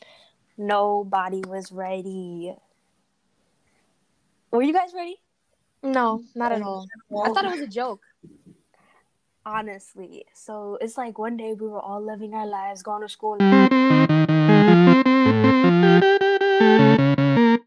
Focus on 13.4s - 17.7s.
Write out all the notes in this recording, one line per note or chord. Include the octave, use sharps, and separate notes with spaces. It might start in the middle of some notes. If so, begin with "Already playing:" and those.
Already playing: G3
C4
C4
D#3
D#3
D#3
G#3
F3
C4
C4
A2
C4
F3
G4
G4
G4
G4
A3
C#3
C#3
C#3
A#3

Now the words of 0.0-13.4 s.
nobody was ready. Were you guys ready? No, not at all. I thought it was a joke. Honestly. So it's like one day we were all living our lives, going to school.